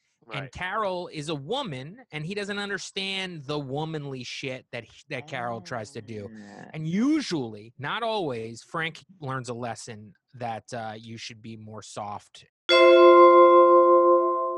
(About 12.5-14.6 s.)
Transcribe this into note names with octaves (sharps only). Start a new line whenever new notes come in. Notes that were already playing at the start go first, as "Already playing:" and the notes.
F4 C5 E5 C6